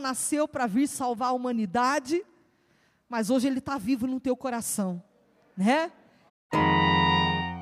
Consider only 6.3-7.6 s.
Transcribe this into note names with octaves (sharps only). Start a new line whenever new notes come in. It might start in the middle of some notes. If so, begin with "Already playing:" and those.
F2 D#3 G#3 F#5 G5 A#5 B5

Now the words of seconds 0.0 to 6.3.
nasceu para vir salvar a humanidade, mas hoje ele está vivo no teu coração, né?